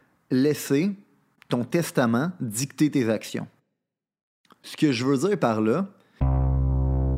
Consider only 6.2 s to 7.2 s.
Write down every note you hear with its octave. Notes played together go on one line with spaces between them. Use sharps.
C2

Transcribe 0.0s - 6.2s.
laisser ton testament dicter tes actions. Ce que je veux dire par là,